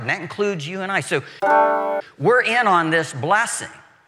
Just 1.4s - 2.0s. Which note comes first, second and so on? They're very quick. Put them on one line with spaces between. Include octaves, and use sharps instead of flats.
G3 D4 A3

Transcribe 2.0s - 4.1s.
we're in on this blessing.